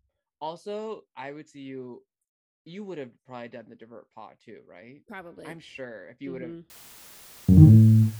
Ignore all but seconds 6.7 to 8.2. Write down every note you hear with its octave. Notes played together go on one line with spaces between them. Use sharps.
F#2
D#3
A2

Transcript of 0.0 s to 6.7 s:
Also, I would see you. You would have probably done the divert pas too, right? probably I'm sure if you would have Mhm.